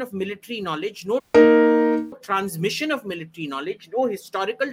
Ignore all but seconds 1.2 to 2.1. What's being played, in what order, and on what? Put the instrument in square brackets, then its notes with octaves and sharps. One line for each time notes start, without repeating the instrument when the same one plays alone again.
[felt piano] A#3 D#4 A#4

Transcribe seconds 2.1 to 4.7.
transmission of military knowledge no historical